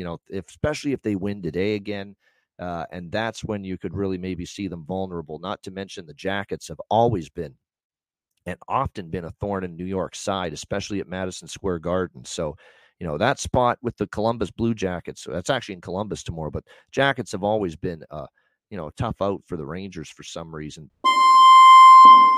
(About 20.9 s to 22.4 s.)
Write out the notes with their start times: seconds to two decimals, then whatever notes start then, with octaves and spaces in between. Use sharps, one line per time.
21.05 C6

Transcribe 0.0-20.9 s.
know, if, especially if they win today again, uh, and that's when you could really maybe see them vulnerable. Not to mention the Jackets have always been and often been a thorn in New York's side, especially at Madison Square Garden. So, you know, that spot with the Columbus Blue Jackets, that's actually in Columbus tomorrow, but Jackets have always been, uh, you know, tough out for the Rangers for some reason.